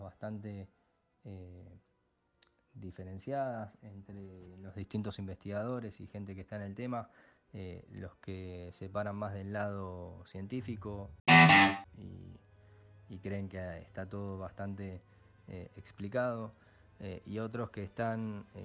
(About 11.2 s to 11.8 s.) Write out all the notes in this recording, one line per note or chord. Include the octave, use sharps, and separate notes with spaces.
E2
G2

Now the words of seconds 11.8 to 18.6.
y, creen que está todo bastante eh, explicado, eh, y otros que están